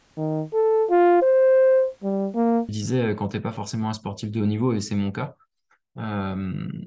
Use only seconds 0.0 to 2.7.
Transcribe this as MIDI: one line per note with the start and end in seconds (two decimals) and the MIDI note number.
0.17 0.42 51
0.53 0.84 69
0.90 1.18 65
1.22 1.86 72
2.03 2.28 55
2.35 2.59 58